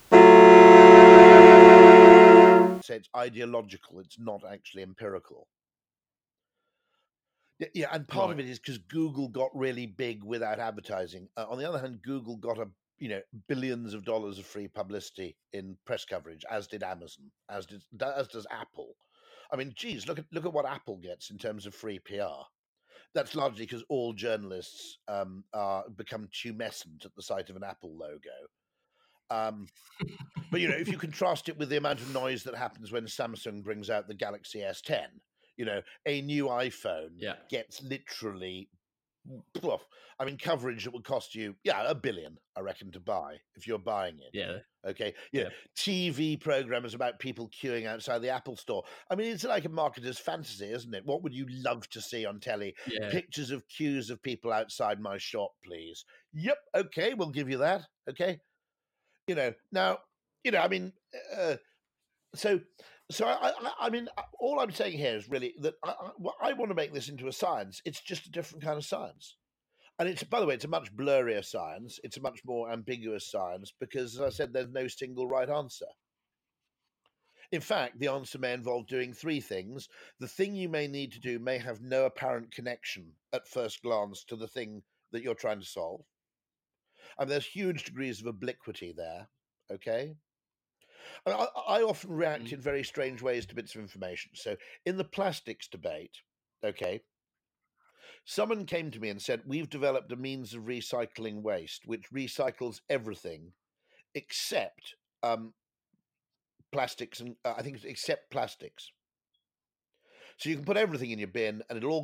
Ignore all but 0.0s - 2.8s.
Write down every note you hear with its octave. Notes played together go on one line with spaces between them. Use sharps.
F#3 A3 F4